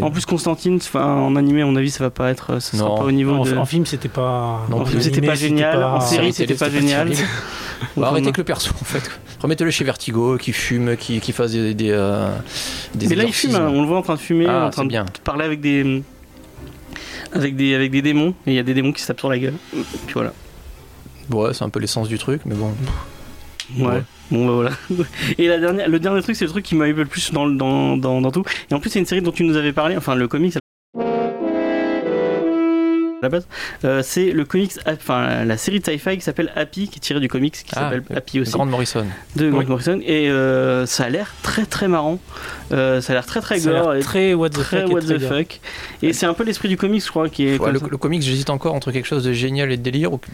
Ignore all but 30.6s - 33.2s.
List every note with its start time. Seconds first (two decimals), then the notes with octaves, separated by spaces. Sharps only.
30.95 C3 E3 F#3 A3 A#3
31.40 G#3 A#3 C4 D4 E4
32.02 E3 F#3 A3 D#4 G4 B4
32.41 E4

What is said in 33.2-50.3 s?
la base. Euh, c'est le comics, enfin la série de sci-fi qui s'appelle Happy, qui est tirée du comics qui Ah, s'appelle Happy aussi, Grande Morrison. de Grant Oui. Morrison. Et euh, ça a l'air très très marrant. Euh, ça a l'air très très Ça gore et très what the très fuck. what the fuck. Et c'est un peu l'esprit du comics, je crois, qui est. Ouais, le, le comics, j'hésite encore entre quelque chose de génial et de délire ou,